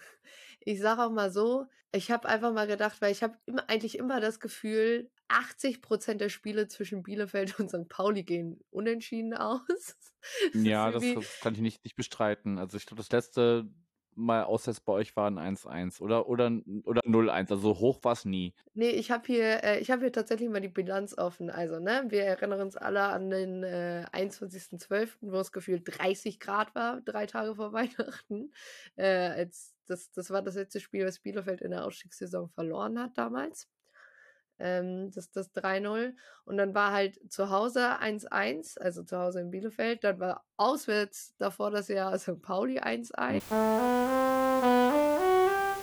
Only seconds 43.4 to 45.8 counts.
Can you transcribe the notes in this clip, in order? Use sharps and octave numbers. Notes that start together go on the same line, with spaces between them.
A3
B3
C4
B3
D4
F#4
G4